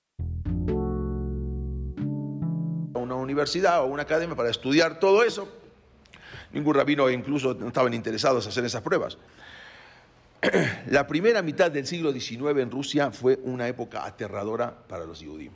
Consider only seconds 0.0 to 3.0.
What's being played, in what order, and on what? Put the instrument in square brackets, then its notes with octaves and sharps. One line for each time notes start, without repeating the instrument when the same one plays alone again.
[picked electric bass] E1
[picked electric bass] G#1 F2 [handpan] F3 D4
[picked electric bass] C2 A3 [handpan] F#4 A4
[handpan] C#3 G#3 D4
[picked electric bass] E3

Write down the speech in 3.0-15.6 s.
una universidad o una academia para estudiar todo eso. Ningún rabino incluso no estaban interesados en hacer esas pruebas. La primera mitad del siglo XIX en Rusia fue una época aterradora para los judíos.